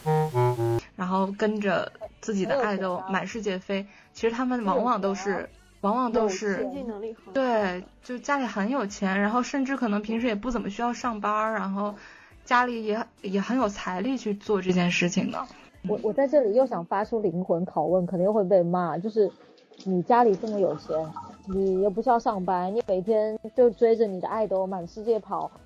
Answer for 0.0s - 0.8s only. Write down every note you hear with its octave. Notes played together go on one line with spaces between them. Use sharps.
D#3
B2
A#2